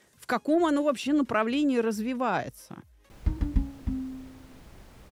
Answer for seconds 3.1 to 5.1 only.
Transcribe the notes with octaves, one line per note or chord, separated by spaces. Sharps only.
D#4
D4
C#4
C4